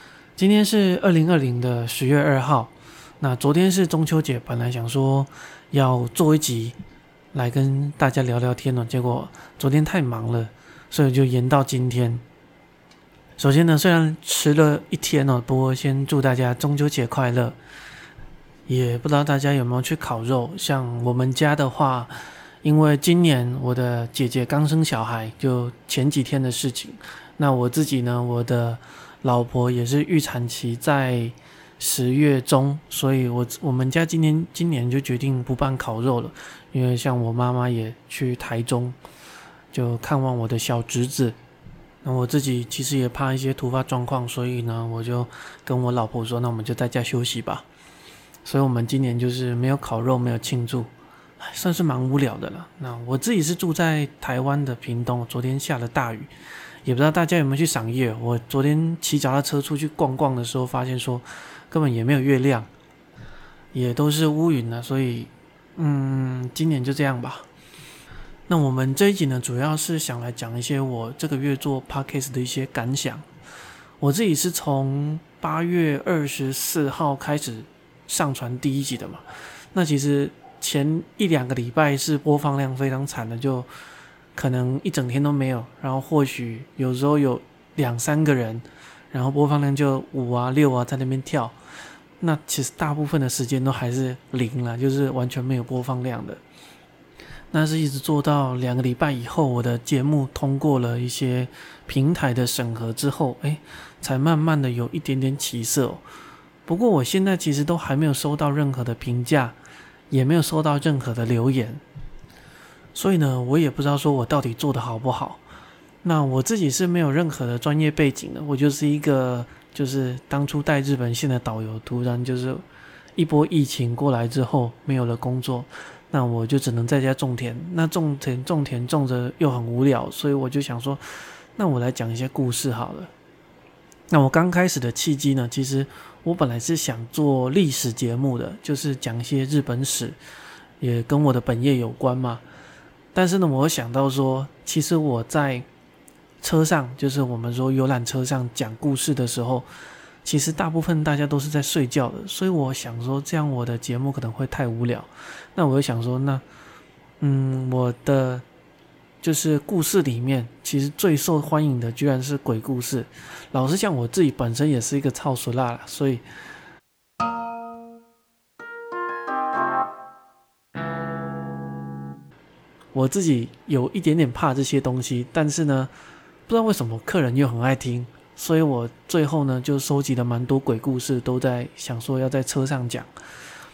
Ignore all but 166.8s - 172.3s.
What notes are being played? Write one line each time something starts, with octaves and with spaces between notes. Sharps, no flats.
A#3 D#6
A#4
F4
G#5
C4 D#4 G4
C3 F3 A3 C4
C#2 E3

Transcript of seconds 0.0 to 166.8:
今天是二零二零的十月二号，那昨天是中秋节，本来想说要做一集来跟大家聊聊天呢，结果昨天太忙了，所以就延到今天。首先呢，虽然迟了一天哦，不过先祝大家中秋节快乐。也不知道大家有没有去烤肉，像我们家的话。因为今年我的姐姐刚生小孩，就前几天的事情。那我自己呢，我的老婆也是预产期在十月中，所以我我们家今年今年就决定不办烤肉了。因为像我妈妈也去台中，就看望我的小侄子。那我自己其实也怕一些突发状况，所以呢，我就跟我老婆说，那我们就在家休息吧。所以我们今年就是没有烤肉，没有庆祝。算是蛮无聊的了。那我自己是住在台湾的屏东，昨天下了大雨，也不知道大家有没有去赏月。我昨天骑脚踏车出去逛逛的时候，发现说根本也没有月亮，也都是乌云了。所以，嗯，今年就这样吧。那我们这一集呢，主要是想来讲一些我这个月做 podcast 的一些感想。我自己是从八月二十四号开始上传第一集的嘛。那其实。前一两个礼拜是播放量非常惨的，就可能一整天都没有。然后或许有时候有两三个人，然后播放量就五啊六啊在那边跳。那其实大部分的时间都还是零了，就是完全没有播放量的。那是一直做到两个礼拜以后，我的节目通过了一些平台的审核之后，哎，才慢慢的有一点点起色。不过我现在其实都还没有收到任何的评价。也没有收到任何的留言，所以呢，我也不知道说我到底做的好不好。那我自己是没有任何的专业背景的，我就是一个就是当初带日本线的导游，突然就是一波疫情过来之后没有了工作，那我就只能在家种田。那种田种田种着又很无聊，所以我就想说，那我来讲一些故事好了。那我刚开始的契机呢，其实。我本来是想做历史节目的，就是讲一些日本史，也跟我的本业有关嘛。但是呢，我想到说，其实我在车上，就是我们说游览车上讲故事的时候，其实大部分大家都是在睡觉的，所以我想说，这样我的节目可能会太无聊。那我就想说，那嗯，我的。就是故事里面，其实最受欢迎的居然是鬼故事。老实讲，我自己本身也是一个超俗辣啦，所以